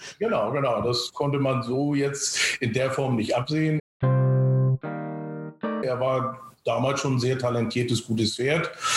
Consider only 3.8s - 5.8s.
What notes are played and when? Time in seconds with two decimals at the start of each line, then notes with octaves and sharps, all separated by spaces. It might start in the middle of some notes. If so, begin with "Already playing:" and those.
4.02 C3 G3 C4 F4 C5
4.83 D#3 G3 A#3
5.63 A3 D#4 A#4 D5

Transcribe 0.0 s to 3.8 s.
Genau, genau. Das konnte man so jetzt in der Form nicht absehen.